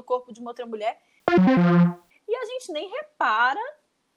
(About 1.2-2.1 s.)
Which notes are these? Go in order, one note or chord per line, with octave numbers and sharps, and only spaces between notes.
F4
F#3
C4
F3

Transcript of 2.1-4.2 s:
e a gente nem repara